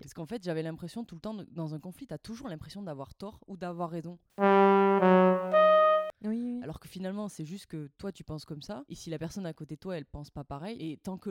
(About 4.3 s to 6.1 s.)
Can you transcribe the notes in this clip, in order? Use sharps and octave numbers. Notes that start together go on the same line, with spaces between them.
G3
F#3
D#5